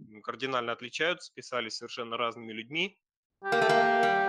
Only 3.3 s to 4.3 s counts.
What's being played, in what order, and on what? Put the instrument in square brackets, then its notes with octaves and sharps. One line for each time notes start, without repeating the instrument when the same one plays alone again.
[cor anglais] G4
[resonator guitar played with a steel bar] A#3
A3
A#3
G3